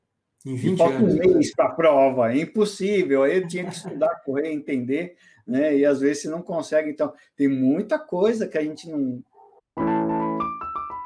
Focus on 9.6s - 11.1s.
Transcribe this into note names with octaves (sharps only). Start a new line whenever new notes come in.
E3 A3 C#4 E4 B5
A5
A5
B5
D6
E6
D6
B5